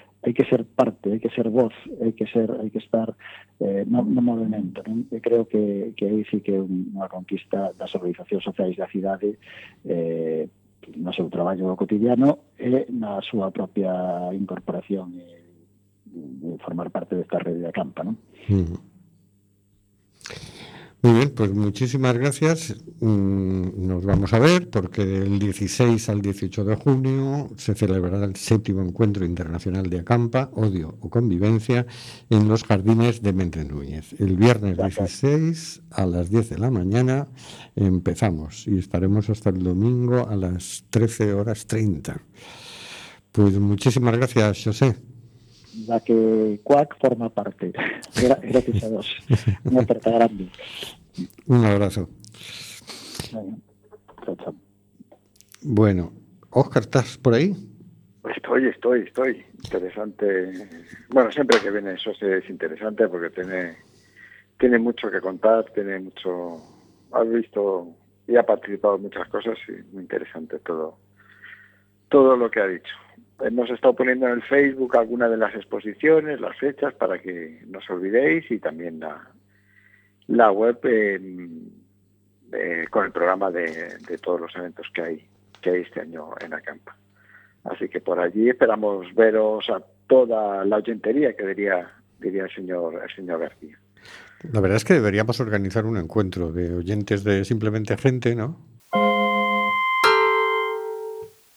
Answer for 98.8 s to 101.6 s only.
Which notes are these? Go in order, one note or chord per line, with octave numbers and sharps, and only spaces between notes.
G#3 C5 F5 C6
G4 A4 A#5 E6 F6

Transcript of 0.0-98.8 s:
hai que ser parte, hai que ser voz, hai que ser, hai que estar eh, no, no movimento, non? E creo que, que aí sí que é unha conquista das organizacións sociais da cidade eh, no seu traballo cotidiano e na súa propia incorporación e, e formar parte desta rede de campa, non? Uh -huh. Muy bien, pues muchísimas gracias. Mm, nos vamos a ver porque del 16 al 18 de junio se celebrará el séptimo encuentro internacional de acampa, odio o convivencia en los jardines de Méndez Núñez. El viernes 16 a las 10 de la mañana empezamos y estaremos hasta el domingo a las 13 horas 30. Pues muchísimas gracias, José. La que CUAC forma parte. Gracias a vos. Una aperta grande. Un abrazo. Bueno, Oscar, ¿estás por ahí? Estoy, estoy, estoy. Interesante. Bueno, siempre que viene eso es interesante porque tiene, tiene mucho que contar, tiene mucho... Has visto y ha participado en muchas cosas y muy interesante todo todo lo que ha dicho. Hemos estado poniendo en el Facebook algunas de las exposiciones, las fechas, para que no os olvidéis y también la, la web eh, con el programa de, de, todos los eventos que hay, que hay este año en Acampa. Así que por allí esperamos veros a toda la oyentería que diría, diría el señor, el señor García. La verdad es que deberíamos organizar un encuentro de oyentes de simplemente gente, ¿no?